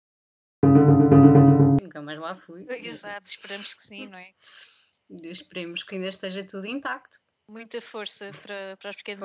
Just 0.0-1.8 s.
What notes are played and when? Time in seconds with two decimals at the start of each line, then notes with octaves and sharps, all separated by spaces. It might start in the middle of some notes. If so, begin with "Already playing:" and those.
0.63 C#3
0.75 D3
0.88 C#3
1.00 D3
1.12 C#3
1.23 D3
1.35 C#3
1.48 D3
1.59 C#3